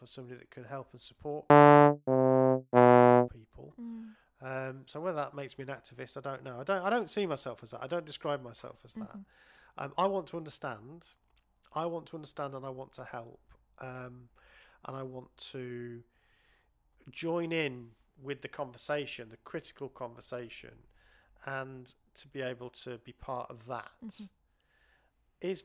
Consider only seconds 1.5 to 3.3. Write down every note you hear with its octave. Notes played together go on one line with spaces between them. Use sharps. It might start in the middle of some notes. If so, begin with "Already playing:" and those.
Already playing: D3
C3
B2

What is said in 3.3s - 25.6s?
people. Mm. Um, so whether that makes me an activist, I don't know. I don't. I don't see myself as that. I don't describe myself as that. Mhm. Um, I want to understand. I want to understand, and I want to help. Um, and I want to join in with the conversation, the critical conversation, and to be able to be part of that. Mhm. Is